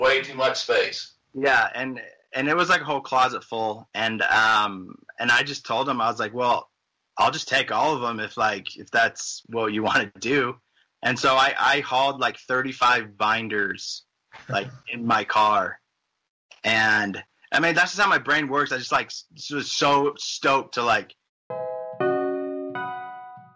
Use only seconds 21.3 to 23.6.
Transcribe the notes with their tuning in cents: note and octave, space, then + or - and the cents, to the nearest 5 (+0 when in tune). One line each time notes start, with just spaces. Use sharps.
C5 -45 E5 -45 G#5 +0
C#4 +0 F#4 +0 D#5 -30
F#5 +0 B5 +0 D#6 +0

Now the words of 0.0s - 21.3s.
way too much space. Yeah, and and it was like a whole closet full, and um, and I just told him I was like, well, I'll just take all of them if like if that's what you want to do, and so I I hauled like thirty five binders, like in my car, and I mean that's just how my brain works. I just like was so stoked to like